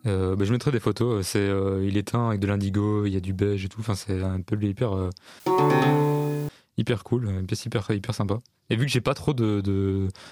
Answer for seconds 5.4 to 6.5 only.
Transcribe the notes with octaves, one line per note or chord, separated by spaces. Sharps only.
F#3
D3
C3
D3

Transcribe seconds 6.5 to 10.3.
hyper cool, une pièce hyper hyper sympa. Et vu que j'ai pas trop de, de